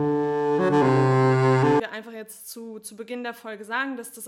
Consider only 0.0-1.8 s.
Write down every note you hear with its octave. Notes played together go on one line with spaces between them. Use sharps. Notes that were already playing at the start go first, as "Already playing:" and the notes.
Already playing: D3
F#3
D3
C3
D3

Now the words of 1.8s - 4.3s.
wir einfach jetzt zu, zu Beginn der Folge sagen, dass das